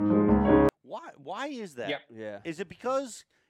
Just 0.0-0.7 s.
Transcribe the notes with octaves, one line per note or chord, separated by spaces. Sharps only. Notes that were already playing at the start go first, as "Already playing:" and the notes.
Already playing: G#2
F3 G#3
C#2
C#3 G#3 D#4 C#5